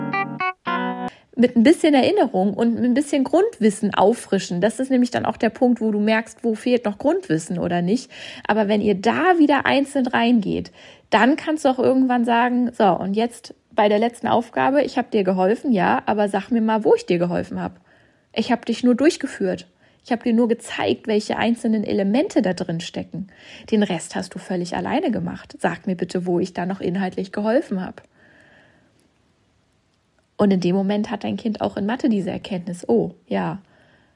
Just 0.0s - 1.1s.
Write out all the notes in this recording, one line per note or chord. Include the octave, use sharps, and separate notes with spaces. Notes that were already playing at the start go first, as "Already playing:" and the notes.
Already playing: D3 G3 A#3 C#4
G4
F#4
F#3 B3 F4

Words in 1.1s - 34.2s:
mit ein bisschen Erinnerung und ein bisschen Grundwissen auffrischen. Das ist nämlich dann auch der Punkt, wo du merkst, wo fehlt noch Grundwissen oder nicht. Aber wenn ihr da wieder einzeln reingeht, dann kannst du auch irgendwann sagen, so, und jetzt bei der letzten Aufgabe, ich habe dir geholfen, ja, aber sag mir mal, wo ich dir geholfen habe. Ich habe dich nur durchgeführt. Ich habe dir nur gezeigt, welche einzelnen Elemente da drin stecken. Den Rest hast du völlig alleine gemacht. Sag mir bitte, wo ich da noch inhaltlich geholfen habe. Und in dem Moment hat dein Kind auch in Mathe diese Erkenntnis, oh, ja,